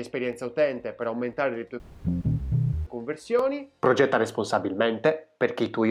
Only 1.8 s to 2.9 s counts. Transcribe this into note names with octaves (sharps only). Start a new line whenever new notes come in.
E1 F3 C4
C2 A#2 D#3 C#4
C2
B2 D#3
D#2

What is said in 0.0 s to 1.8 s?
esperienza utente per aumentare le tue